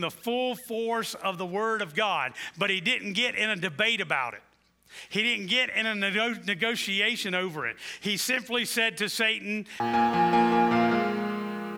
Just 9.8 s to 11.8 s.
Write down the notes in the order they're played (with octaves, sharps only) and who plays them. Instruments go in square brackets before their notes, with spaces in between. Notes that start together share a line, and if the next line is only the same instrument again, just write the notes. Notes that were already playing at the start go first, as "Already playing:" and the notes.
Already playing: [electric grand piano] A#2 [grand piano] G#5
[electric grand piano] A#3 [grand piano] G#5
[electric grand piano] F3 [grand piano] G#5
[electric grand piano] A#3 [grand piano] G#5
[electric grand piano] A#3 [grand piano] G#5
[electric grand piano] A#2 [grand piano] F5
[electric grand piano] G#3 [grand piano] F5